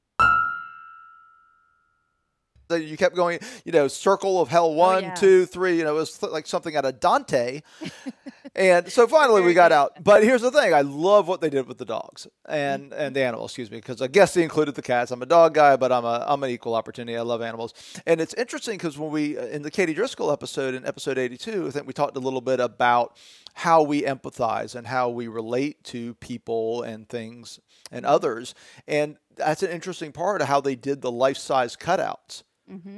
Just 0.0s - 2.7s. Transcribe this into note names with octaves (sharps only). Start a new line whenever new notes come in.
E6 F6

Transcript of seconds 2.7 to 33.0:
You kept going. You know, circle of hell oh, one, oh, yeah. two, three. You know, it was like something out of Dante. And so finally we got out. But here's the thing: I love what they did with the dogs and and the animals. Excuse me, because I guess they included the cats. I'm a dog guy, but I'm a I'm an equal opportunity. I love animals, and it's interesting because when we in the Katie Driscoll episode in episode 82, I think we talked a little bit about how we empathize and how we relate to people and things and others, and that's an interesting part of how they did the life size cutouts, mm-hmm.